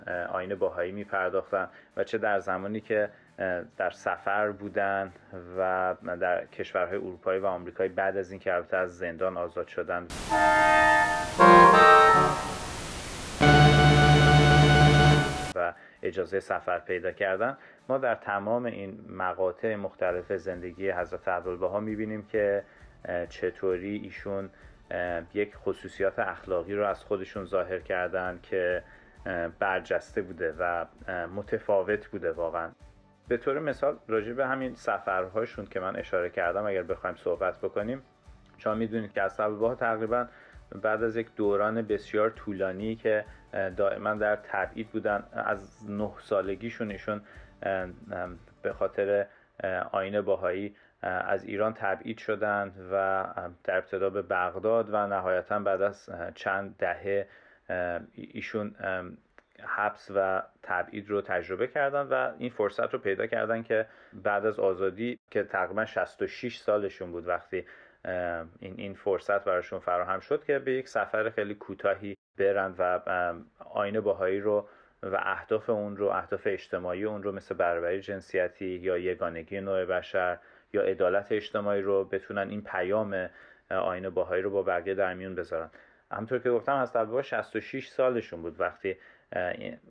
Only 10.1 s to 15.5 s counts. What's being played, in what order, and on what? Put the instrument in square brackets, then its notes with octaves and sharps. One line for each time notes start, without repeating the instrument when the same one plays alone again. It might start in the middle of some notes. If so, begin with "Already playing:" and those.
[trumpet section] D#4 F5 A5
[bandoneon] F3 G3 F4 A#4 C5 C#5
A4 D#5 G5 A5 A#5
D3 F#3
[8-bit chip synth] C#2 D3 F#5